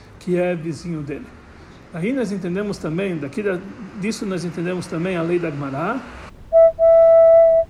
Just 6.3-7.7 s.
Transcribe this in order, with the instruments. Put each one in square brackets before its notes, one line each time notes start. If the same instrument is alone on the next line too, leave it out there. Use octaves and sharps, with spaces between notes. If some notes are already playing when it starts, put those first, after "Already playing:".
[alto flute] E5
E5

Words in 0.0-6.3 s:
que é vizinho dele. Aí nós entendemos também, daqui da, disso nós entendemos também a lei da Gemara,